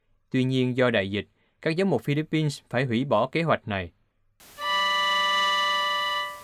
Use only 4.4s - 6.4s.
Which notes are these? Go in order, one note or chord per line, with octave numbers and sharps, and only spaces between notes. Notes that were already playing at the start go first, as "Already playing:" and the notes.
D5 B5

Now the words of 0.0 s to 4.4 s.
Tuy nhiên do đại dịch, các giám mục Philippines phải hủy bỏ kế hoạch này.